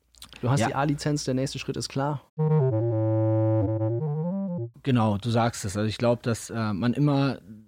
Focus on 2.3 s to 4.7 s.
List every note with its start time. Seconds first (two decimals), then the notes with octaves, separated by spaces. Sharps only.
2.39 D#3
2.49 D#3
2.60 C3
2.71 A2
2.81 A#2
2.91 A2
3.62 G2
3.67 A2
3.79 A2
3.89 A#2
4.00 D#3
4.07 D3
4.16 D#3
4.24 F3
4.32 G3
4.48 F3
4.58 A#2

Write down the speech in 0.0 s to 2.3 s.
Du hast ja. die A-Lizenz, der nächste Schritt ist klar.